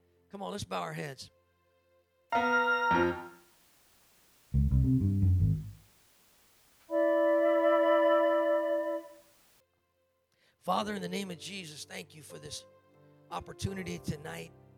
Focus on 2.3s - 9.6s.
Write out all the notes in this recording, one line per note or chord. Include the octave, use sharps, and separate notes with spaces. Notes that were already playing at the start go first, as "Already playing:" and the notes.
B3 F5 A#5 F6
F2 F3
C#2
C2
C3
G2
F#2
G#1
E4 D5 E5 B5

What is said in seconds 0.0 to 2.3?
Come on, let's bow our heads.